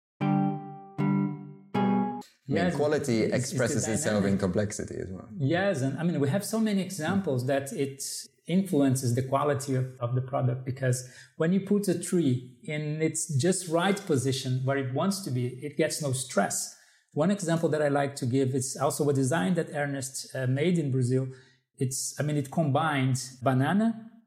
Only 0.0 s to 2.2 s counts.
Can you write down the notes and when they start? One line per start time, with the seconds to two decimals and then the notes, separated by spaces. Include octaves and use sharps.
0.21 D3 G3 G4
0.98 D3 G3
1.74 B2 G3 G#4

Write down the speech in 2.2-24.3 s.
I mean, yes, quality it's, expresses it's itself in complexity as well. Yes, and I mean, we have so many examples that it influences the quality of, of the product because when you put a tree in its just right position where it wants to be, it gets no stress. One example that I like to give is also a design that Ernest uh, made in Brazil. It's, I mean, it combined banana,